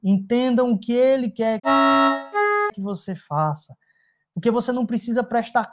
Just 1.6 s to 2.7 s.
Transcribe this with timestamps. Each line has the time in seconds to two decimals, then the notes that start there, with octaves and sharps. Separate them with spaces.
1.66 C#4 E5 A#5
2.34 G#4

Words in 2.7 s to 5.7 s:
que você faça porque você não precisa prestar